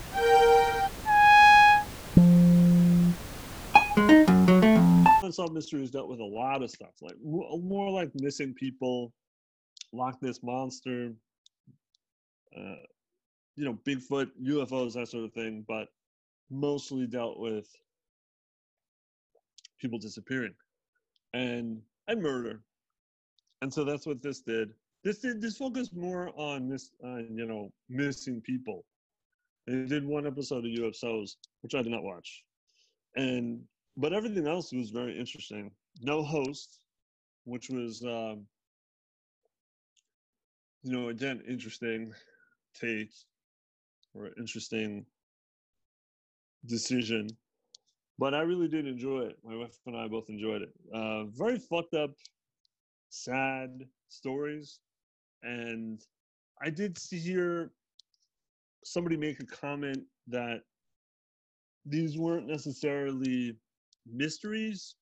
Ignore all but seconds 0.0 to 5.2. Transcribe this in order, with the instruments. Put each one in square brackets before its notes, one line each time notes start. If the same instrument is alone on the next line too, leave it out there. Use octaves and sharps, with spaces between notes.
[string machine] A#4 [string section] G5
[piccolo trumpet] G#5
[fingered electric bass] F3
[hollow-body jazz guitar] G#5
G#3
D#4
F#2
F#3
A3
F2
A5